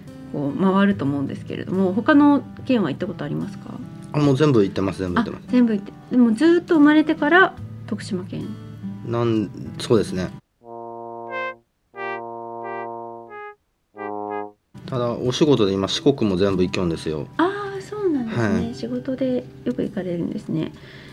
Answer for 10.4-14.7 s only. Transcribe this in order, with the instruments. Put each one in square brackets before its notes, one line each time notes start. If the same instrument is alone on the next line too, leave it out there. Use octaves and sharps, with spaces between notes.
[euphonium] A#2
[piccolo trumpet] C5
[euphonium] A#2 [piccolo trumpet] G4
[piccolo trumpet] G4
G#4
[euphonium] G#2 [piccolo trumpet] G4
[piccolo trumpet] G#4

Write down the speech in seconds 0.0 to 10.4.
こう回ると思うんですけれども他の県は行ったことありますか？あもう全部行ってます全部行ってます。全部行って。でもずっと生まれてから徳島県。なんそうですね。